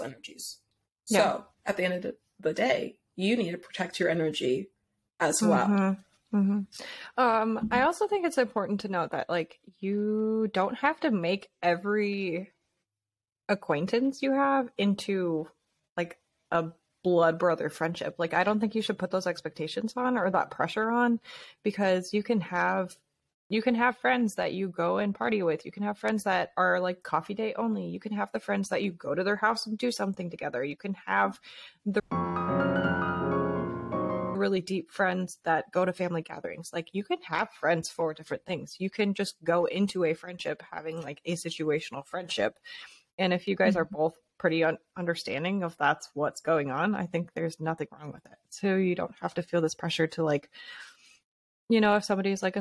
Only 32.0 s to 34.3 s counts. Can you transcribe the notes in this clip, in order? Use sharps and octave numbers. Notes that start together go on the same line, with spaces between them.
F2 C#6
D#6
C3 F#3 C#4
F6
F#6
F2 F6
D#6
F6
C3 F3 G#3 C#4
C#6
A#2 C6
F#3 C4 D#4 C#6
C6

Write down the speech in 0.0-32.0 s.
energies. Yeah. So at the end of the day, you need to protect your energy as well. Mm-hmm. Mm-hmm. Um, I also think it's important to note that like you don't have to make every acquaintance you have into like a blood brother friendship. Like I don't think you should put those expectations on or that pressure on because you can have you can have friends that you go and party with. You can have friends that are like coffee date only. You can have the friends that you go to their house and do something together. You can have the